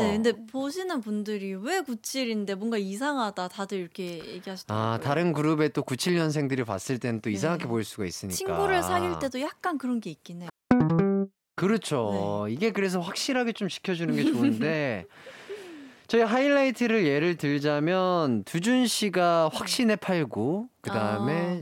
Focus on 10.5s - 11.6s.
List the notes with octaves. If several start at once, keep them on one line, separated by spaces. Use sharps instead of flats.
B3
D#3
E3
G3